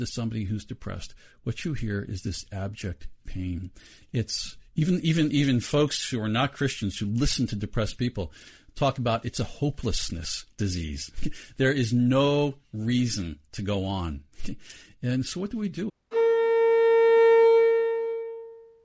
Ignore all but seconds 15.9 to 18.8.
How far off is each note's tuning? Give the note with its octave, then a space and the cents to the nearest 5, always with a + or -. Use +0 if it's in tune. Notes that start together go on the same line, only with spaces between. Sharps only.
A#4 -35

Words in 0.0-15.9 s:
to somebody who's depressed, what you hear is this abject pain. It's even even even folks who are not Christians who listen to depressed people talk about it's a hopelessness disease. there is no reason to go on. And so what do we do